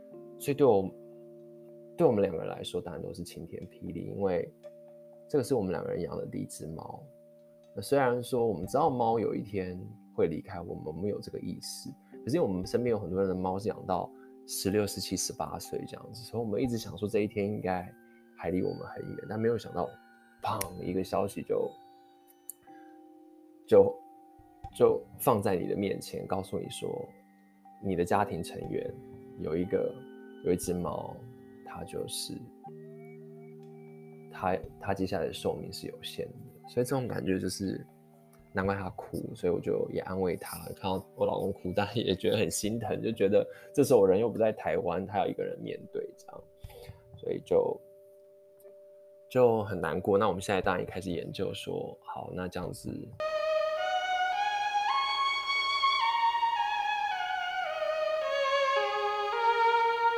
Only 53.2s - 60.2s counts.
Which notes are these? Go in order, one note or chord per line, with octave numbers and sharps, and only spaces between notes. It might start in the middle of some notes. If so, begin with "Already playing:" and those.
Already playing: D#5
F#5
G#5
C#6
C#6
A#5
G#5
F#5
D#5
C#5
G#4
A#4
A#4